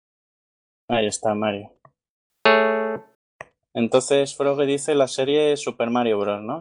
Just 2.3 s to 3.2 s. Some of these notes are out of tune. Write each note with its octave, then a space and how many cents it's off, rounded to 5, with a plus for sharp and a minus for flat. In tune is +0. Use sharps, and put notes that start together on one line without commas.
A3 +0 G#4 +0 C#5 +0